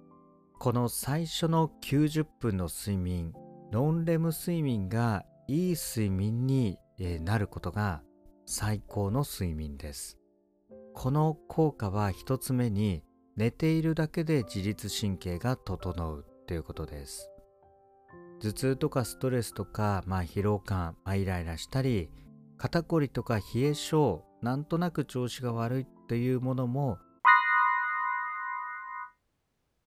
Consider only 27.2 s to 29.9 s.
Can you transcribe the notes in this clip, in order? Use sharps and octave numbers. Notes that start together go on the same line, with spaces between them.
B5 C6 D#6 F#6 A#6 C7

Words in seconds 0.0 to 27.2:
この最初の90分の睡眠、ノンレム睡眠がいい睡眠になることが最高の睡眠です。この効果は一つ目に寝ているだけで自律神経が整うということです。頭痛とかストレスとか、まあ、疲労感、まあ、イライラしたり肩こりとか冷え性なんとなく調子が悪いというものも